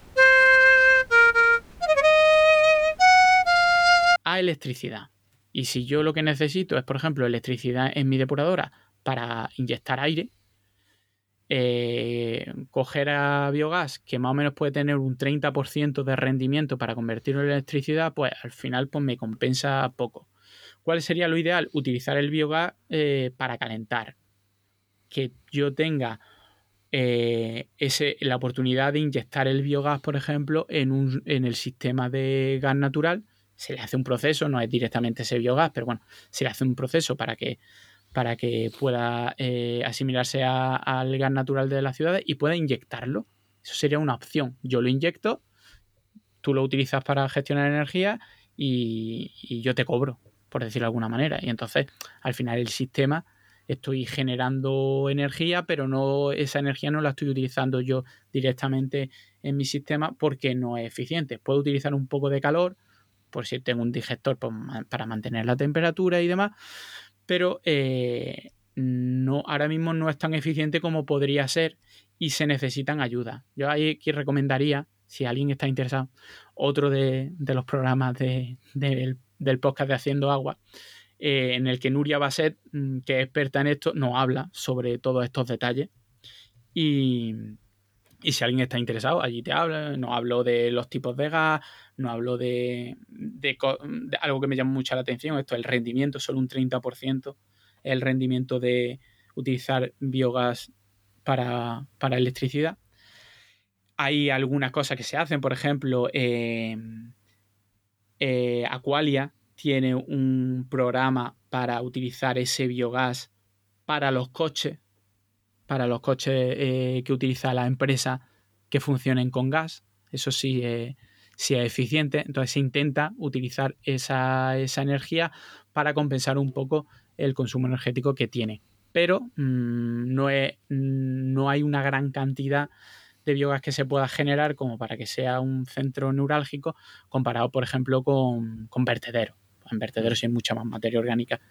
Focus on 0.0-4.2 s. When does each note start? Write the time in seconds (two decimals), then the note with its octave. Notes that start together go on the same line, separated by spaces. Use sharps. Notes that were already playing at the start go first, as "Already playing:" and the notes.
0.16 C5
1.10 A#4
1.33 A#4
1.81 F5
1.87 D#5
1.95 C#5
2.02 D#5
2.99 F#5
3.45 F5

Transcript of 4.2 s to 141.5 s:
a electricidad. Y si yo lo que necesito es, por ejemplo, electricidad en mi depuradora para inyectar aire, eh, coger a biogás que más o menos puede tener un 30% de rendimiento para convertirlo en electricidad, pues al final pues, me compensa poco. ¿Cuál sería lo ideal? Utilizar el biogás eh, para calentar. Que yo tenga eh, ese, la oportunidad de inyectar el biogás, por ejemplo, en, un, en el sistema de gas natural. Se le hace un proceso, no es directamente ese biogás, pero bueno, se le hace un proceso para que para que pueda eh, asimilarse al gas natural de las ciudades y pueda inyectarlo. Eso sería una opción. Yo lo inyecto, tú lo utilizas para gestionar energía y, y, yo te cobro, por decirlo de alguna manera. Y entonces, al final, el sistema estoy generando energía, pero no esa energía no la estoy utilizando yo directamente en mi sistema porque no es eficiente. Puedo utilizar un poco de calor, por si tengo un digestor para mantener la temperatura y demás, pero eh, no, ahora mismo no es tan eficiente como podría ser y se necesitan ayuda. Yo ahí aquí recomendaría, si alguien está interesado, otro de, los programas de, de, del, podcast de Haciendo Agua, eh, en el que Nuria Basset, que es experta en esto, nos habla sobre todos estos detalles. Y, y si alguien está interesado, allí te habla. No hablo de los tipos de gas, no hablo de, de, de algo que me llama mucho la atención. Esto, el rendimiento, solo un 30%. El rendimiento de utilizar biogás para, para electricidad. Hay algunas cosas que se hacen, por ejemplo, eh, eh, Aqualia tiene un programa para utilizar ese biogás para los coches, para los coches eh, que utiliza la empresa que funcionen con gas. Eso sí, eh, sí es eficiente. Entonces se intenta utilizar esa, esa, energía para compensar un poco el consumo energético que tiene. Pero mmm, no, es, no hay una gran cantidad de biogás que se pueda generar como para que sea un centro neurálgico comparado, por ejemplo, con, con vertederos. En vertederos hay mucha más materia orgánica,